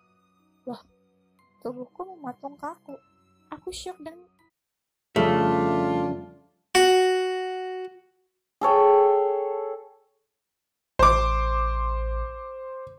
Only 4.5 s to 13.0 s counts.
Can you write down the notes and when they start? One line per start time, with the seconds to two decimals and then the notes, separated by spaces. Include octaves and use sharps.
5.16 F2 C#3 F3 G3 A3 D4 F4
6.75 F#4
8.61 G#4 A4 C#5 G5
10.99 A1 C5 D6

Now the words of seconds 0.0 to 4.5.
Wah, Tubuhku mematung kaku. Aku syok dan